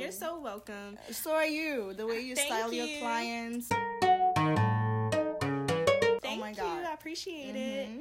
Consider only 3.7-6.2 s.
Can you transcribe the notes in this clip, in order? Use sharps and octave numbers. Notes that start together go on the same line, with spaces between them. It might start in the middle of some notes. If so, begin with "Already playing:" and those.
A#4
F#4
D#3
A2
D#4
C#3
E3
C#5
A#4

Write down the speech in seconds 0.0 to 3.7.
You're so welcome. So are you. The way you Thank style you. your clients.